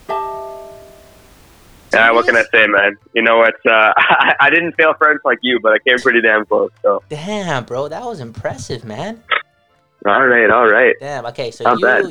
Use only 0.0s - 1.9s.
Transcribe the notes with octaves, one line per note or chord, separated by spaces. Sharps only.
G4 D#5 E5 A5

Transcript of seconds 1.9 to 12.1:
Yeah, what can I say, man? You know, it's uh, I, I didn't fail French like you, but I came pretty damn close. So, Damn, bro, that was impressive, man. all right, all right. Damn. Okay, so Not you bad.